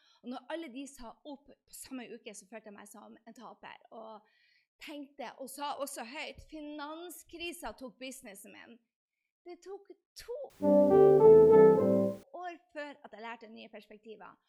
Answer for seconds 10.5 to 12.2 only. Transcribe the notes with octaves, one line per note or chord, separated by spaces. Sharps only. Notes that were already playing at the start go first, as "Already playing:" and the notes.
G2 G3 C4 D4
D2 D3 A3 C4 G4
E2 C3 A3 A4
G2 E3 C4 A4
A2 G3 C4 C5